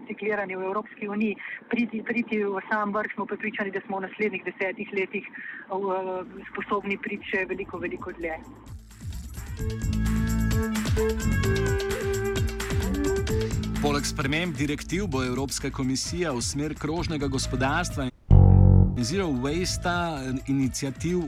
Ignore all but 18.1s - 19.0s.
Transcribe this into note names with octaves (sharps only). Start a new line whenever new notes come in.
F#1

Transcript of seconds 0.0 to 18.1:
recikliranju v Evropski uniji priti, priti v sam vrh, smo prepričani, da smo v naslednjih desetih letih uh, sposobni priti še veliko, veliko dlje. Poleg sprememb direktiv bo Evropska komisija v smer krožnega gospodarstva